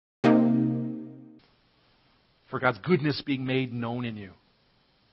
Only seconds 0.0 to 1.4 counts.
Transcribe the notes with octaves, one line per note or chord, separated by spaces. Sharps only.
C3 A#3 D#4